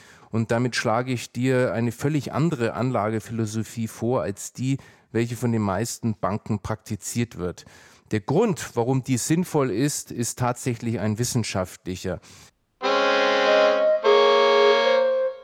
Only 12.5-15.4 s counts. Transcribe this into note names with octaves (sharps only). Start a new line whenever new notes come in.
G#3 C4 C#4
D#5
A#3 G#4 C#5
C5